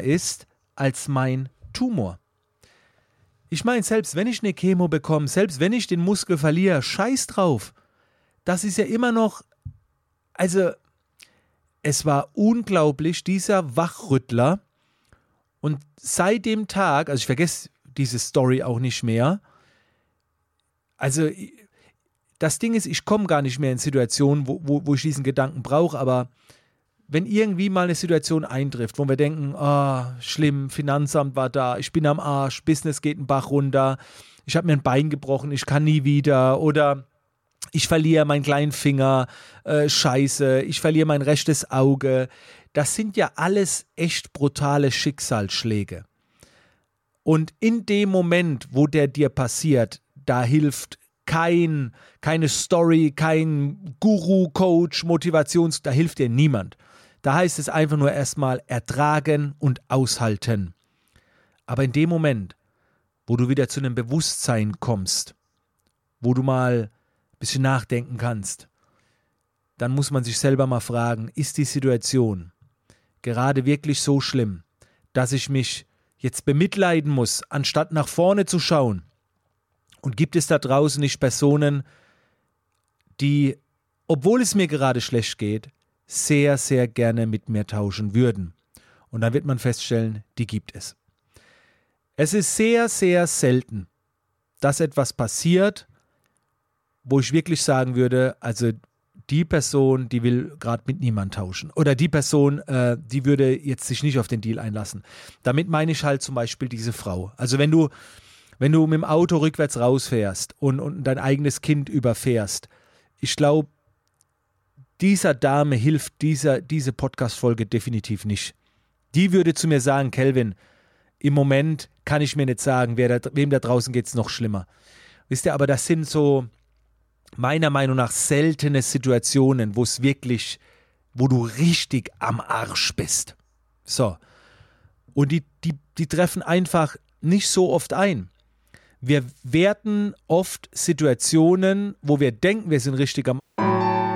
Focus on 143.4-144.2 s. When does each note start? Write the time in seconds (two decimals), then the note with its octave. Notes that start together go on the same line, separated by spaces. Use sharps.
143.58 A2 F#3 B5
143.81 A5